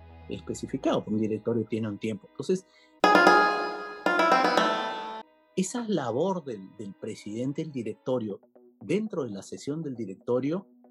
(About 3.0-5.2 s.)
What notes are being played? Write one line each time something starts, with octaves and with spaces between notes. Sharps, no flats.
G#4
F4
G#4
F4
E4
C4
B3
A3